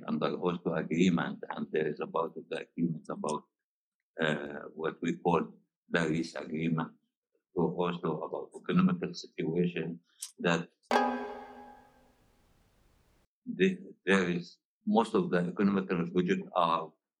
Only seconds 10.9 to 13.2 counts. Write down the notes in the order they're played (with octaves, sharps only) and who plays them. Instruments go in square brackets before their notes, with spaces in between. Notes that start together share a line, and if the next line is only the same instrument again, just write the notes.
[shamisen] B3 C4 G#4